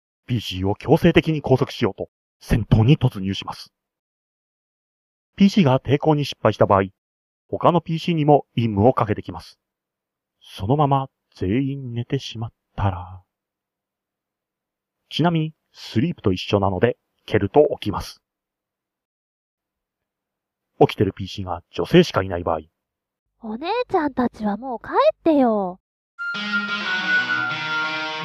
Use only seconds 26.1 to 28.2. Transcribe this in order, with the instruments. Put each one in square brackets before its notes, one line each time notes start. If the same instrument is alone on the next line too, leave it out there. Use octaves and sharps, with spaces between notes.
[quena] F6
[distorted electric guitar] G#3
G#3
F3
[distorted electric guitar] F#3 [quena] F#6
[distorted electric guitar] D#3
[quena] F#6
[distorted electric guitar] B2
[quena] F6
[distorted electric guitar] D#3 [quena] F6
[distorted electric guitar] D#3